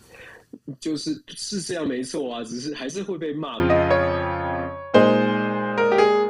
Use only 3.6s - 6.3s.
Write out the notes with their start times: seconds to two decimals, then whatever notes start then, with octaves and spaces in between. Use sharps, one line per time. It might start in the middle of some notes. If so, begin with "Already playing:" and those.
Already playing: F2 C#3 F3 C4 F4
3.70 D#5
3.90 C#5
4.94 A#2 G#3 D#4 C5
5.78 A#4
5.92 G4
5.98 G#4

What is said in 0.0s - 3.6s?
就是是这样没错啊，只是还是会被骂。